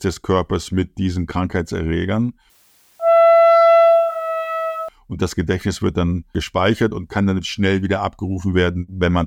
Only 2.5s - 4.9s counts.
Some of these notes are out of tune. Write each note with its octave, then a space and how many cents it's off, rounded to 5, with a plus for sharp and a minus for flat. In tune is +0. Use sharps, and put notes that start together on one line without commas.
E5 +25
E5 -25